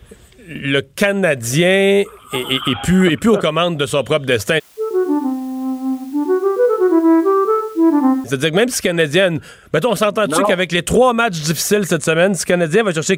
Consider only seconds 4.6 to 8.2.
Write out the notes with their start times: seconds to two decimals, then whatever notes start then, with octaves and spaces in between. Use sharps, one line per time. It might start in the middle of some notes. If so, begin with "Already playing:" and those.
4.78 A4
4.92 F#4
5.07 D4
5.23 C4
6.12 D4
6.27 F#4
6.42 G4
6.57 B4
6.68 A4
6.79 F#4
6.90 E4
7.02 E4
7.24 G4
7.46 A4
7.76 E4
7.91 D4
8.02 C4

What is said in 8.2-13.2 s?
C'est-à-dire que même si le Canadien... Mettons, on s'entend-tu qu'avec les trois matchs difficiles cette semaine, si le Canadien va chercher